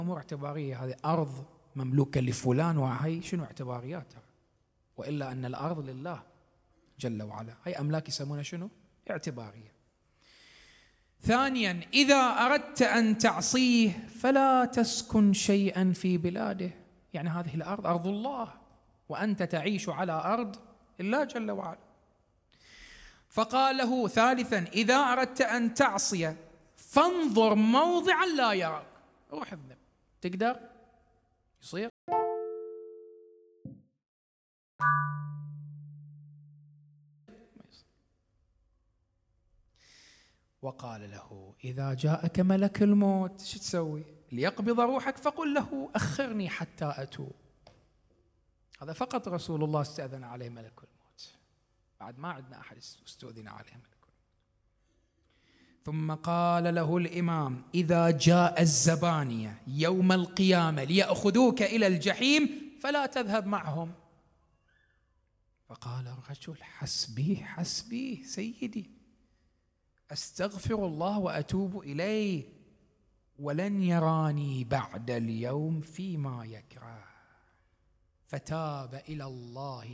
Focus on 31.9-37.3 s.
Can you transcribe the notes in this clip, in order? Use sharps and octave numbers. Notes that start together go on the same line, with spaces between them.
F4 A4
D3 B5 D6 F#6 G#6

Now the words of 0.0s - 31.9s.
أمور اعتبارية. هذه أرض مملوكة لفلان وهي شنو اعتبارياتها؟ وإلا أن الأرض لله جل وعلا. هاي أملاك يسمونها شنو؟ اعتبارية. ثانيا إذا أردت أن تعصيه فلا تسكن شيئا في بلاده. يعني هذه الأرض أرض الله. وأنت تعيش على أرض الله جل وعلا. فقال له ثالثا إذا أردت أن تعصي فانظر موضعا لا يراك. روح اذنب. تقدر؟ يصير؟